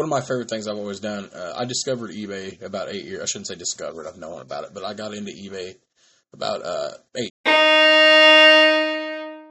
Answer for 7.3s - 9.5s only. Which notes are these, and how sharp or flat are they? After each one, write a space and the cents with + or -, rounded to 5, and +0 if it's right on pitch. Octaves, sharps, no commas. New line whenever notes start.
D#4 -5